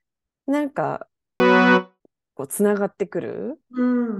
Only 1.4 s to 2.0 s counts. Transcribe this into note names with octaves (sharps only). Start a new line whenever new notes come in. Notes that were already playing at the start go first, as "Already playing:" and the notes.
Already playing: F#3 B3 F#4 B4